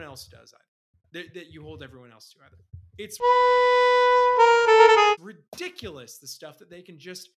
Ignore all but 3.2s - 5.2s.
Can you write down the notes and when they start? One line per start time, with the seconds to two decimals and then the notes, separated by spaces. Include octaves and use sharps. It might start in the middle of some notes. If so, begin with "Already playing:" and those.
3.22 B4
4.38 A#4
4.67 A4
4.79 A#4
4.88 A4
4.96 G#4